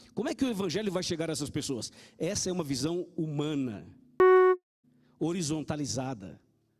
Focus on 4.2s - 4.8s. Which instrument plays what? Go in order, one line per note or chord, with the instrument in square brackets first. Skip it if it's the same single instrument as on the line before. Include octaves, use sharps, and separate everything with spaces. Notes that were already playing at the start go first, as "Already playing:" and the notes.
Already playing: [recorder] F#4